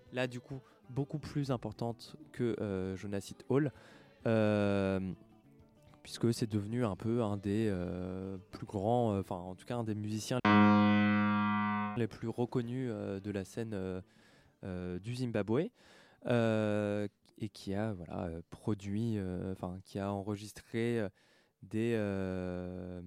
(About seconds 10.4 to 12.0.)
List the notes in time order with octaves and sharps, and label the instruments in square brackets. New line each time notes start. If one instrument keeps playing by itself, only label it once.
[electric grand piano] G#2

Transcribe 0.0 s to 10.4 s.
Là du coup beaucoup plus importante que euh, Jonas It Hall. Euh, puisque c'est devenu un peu un des euh, plus grands, euh, enfin en tout cas un des musiciens